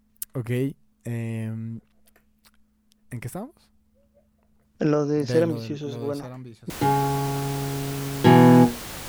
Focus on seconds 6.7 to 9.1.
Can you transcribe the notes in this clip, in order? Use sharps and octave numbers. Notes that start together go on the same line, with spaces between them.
C#3
B2 E3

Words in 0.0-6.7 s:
Ok. em, ¿En qué estamos? Lo de De ser lo de- ambicioso es lo de bueno. ser ambicioso.